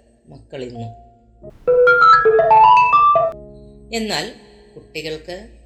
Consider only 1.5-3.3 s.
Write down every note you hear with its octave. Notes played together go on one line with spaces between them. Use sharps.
B4
F6
E6
G#6
A4
E5
A5
B5
E7
D6
E5